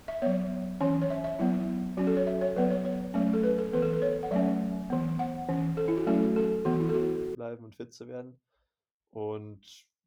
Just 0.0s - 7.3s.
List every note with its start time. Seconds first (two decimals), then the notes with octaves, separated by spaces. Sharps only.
0.08 E5
0.22 F#3 B3 C#5
0.80 E3 C#4 C#5
1.01 C#5
1.10 E5
1.24 E5
1.39 F#3 B3 E4
1.97 F#3 C#4 F#4
2.07 A4
2.17 C#5
2.27 E5
2.41 C#5
2.56 F#3 B3 B4
2.70 C#5
2.85 C#5
3.14 F#3 A3 C#4
3.33 A4
3.44 B4
3.58 A4
3.73 E3 B3 B4
3.82 A4
3.93 B4
4.02 C#5
4.23 F#5
4.31 F#3 A3 C#4 E5
4.90 E3 B3
5.19 F#5
5.49 E3 C#4
5.77 A4
5.88 E4
5.97 F#4
6.07 F#3 A3 C#4 A4
6.36 A4
6.65 E3 B3 F#4
6.80 E4
6.89 A4
6.95 F#4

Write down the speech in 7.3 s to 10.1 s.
bleiben und fit zu werden. Und